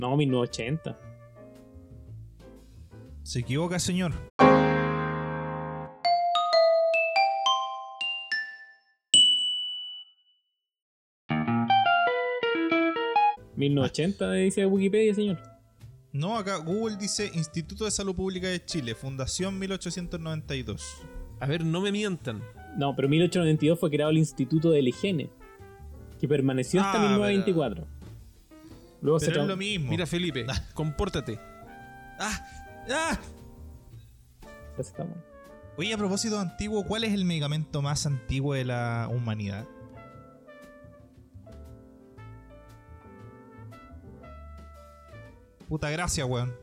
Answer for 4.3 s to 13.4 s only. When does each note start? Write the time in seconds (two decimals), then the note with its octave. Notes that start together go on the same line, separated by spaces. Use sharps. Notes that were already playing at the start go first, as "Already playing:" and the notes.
4.39 D#2 G#3 C4 G5 C#6
6.05 F5
6.35 D#6
6.53 E5
6.94 E7
7.16 G5
7.46 C6
8.01 F7
8.32 A6
9.14 F#7
11.30 D#2
11.48 A#2
11.70 G5
11.86 F5
12.07 B4
12.43 A#4
12.55 E4
12.72 E4
12.96 A#4
13.16 G#5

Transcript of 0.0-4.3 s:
No, 1980. Se equivoca, señor.